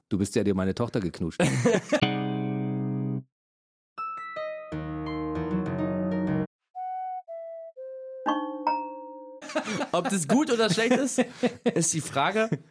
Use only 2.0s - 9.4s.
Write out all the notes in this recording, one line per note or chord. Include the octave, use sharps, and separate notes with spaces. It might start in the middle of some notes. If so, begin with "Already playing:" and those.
C3 G3 D#4 G#4 D5 F#5
E6
B6
D#5
D#2
C6
E2
F#3
F#1
D#4
A#4
C#2
F#5
E5
C5
D4 D#4 C#6
A#5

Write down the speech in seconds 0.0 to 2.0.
Du bist der, der meine Tochter geknuscht hat.